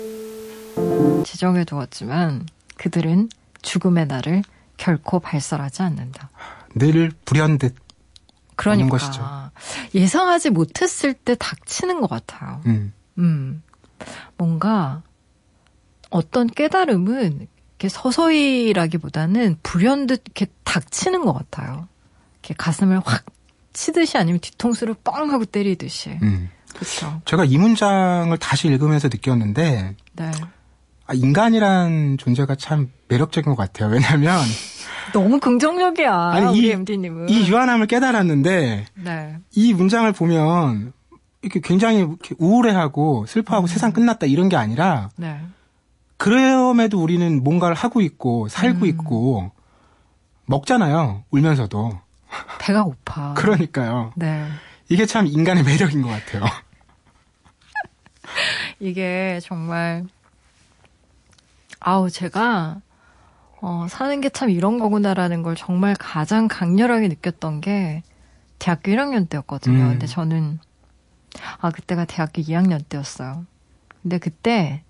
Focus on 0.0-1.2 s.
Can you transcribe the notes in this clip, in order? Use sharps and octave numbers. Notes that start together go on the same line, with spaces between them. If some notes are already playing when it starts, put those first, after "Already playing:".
Already playing: A3
F3 A3
F3 A3
D#3
D3 F3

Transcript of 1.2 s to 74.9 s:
지정해 두었지만 그들은 죽음의 날을 결코 발설하지 않는다. 늘 불현듯 그러니까 것이죠. 예상하지 못했을 때 닥치는 것 같아요. 음. 음. 뭔가 어떤 깨달음은 이렇게 서서히라기보다는 불현듯 이렇게 닥치는 것 같아요. 이렇게 가슴을 확 치듯이 아니면 뒤통수를 뻥 하고 때리듯이. 음. 그렇죠. 제가 이 문장을 다시 읽으면서 느꼈는데, 네. 아, 인간이란 존재가 참 매력적인 것 같아요. 왜냐하면 너무 긍정적이야. 아니, 이, MD님은. 이 유한함을 깨달았는데 네. 이 문장을 보면 이렇게 굉장히 이렇게 우울해하고 슬퍼하고 음. 세상 끝났다 이런 게 아니라 네. 그럼에도 우리는 뭔가를 하고 있고 살고 음. 있고 먹잖아요. 울면서도. 배가 고파. 그러니까요. 네. 이게 참 인간의 매력인 것 같아요. 이게 정말 아우 제가 어, 사는 게참 이런 거구나라는 걸 정말 가장 강렬하게 느꼈던 게 대학교 1학년 때였거든요. 음. 근데 저는 아 그때가 대학교 2학년 때였어요. 근데 그때